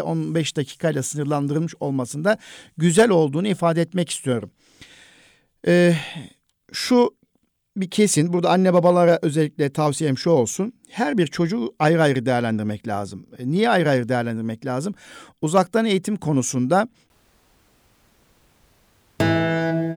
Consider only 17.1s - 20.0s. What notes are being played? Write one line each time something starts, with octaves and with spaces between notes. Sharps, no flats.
E3